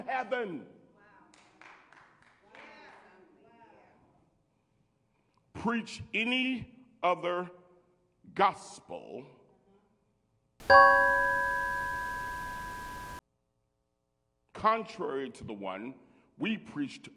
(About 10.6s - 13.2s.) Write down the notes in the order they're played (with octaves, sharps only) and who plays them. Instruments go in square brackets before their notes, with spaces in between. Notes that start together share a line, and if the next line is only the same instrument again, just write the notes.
[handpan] C#5 [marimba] G5 C#6 [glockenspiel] B5 G6 G#6